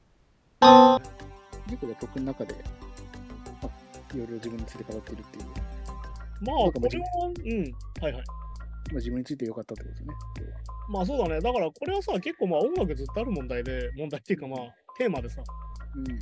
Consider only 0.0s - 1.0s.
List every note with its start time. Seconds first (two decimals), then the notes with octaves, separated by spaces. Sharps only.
0.62 B3 C4 A5 D#6